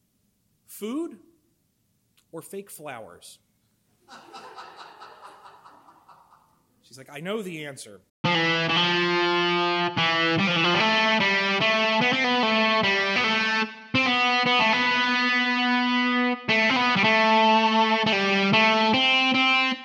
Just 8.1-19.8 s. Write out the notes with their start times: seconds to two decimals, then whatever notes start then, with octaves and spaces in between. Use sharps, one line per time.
8.25 F3
8.35 E3
8.69 E3
8.76 F3
9.98 E3
10.39 G3
10.47 F3
10.56 E3
10.64 F3
10.74 G3
10.80 A3
11.20 G3
11.61 A3
12.02 B3
12.13 C4
12.24 B3
12.43 A3
12.83 G3
13.16 B3
13.24 A3
13.95 C4
14.06 B3
14.46 B3
14.59 A3
14.72 B3
16.49 A3
16.70 C4
16.76 B3
16.96 G3
17.04 A3
18.06 A3
18.12 G3
18.53 A3
18.94 C4
19.34 C4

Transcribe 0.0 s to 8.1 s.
Food or fake flowers? She's like, I know the answer.